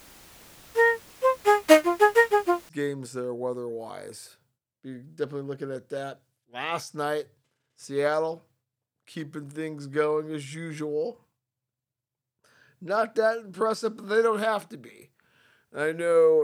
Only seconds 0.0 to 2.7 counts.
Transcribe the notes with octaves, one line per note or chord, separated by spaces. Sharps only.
A#4
C5
G#4
D#4
F4
G#4
A#4
G#4
F4